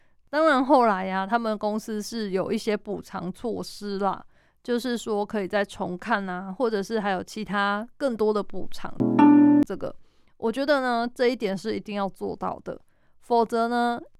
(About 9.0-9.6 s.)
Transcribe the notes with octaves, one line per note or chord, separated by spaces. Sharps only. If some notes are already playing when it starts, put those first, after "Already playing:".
Already playing: B2 G#3 C#4 E4
D4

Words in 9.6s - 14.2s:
这个，我觉得呢，这一点是一定要做到的。否则呢，